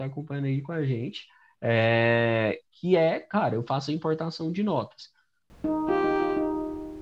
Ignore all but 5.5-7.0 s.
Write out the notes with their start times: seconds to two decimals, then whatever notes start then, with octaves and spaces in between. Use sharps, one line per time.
5.64 D#4
5.88 F4 G4
6.04 D#4
6.20 F4
6.36 D#4